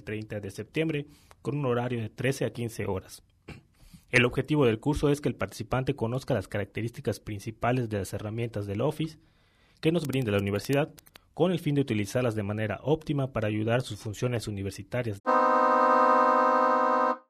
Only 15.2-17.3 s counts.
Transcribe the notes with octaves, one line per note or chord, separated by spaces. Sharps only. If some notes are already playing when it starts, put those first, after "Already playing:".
B3 C4 D#4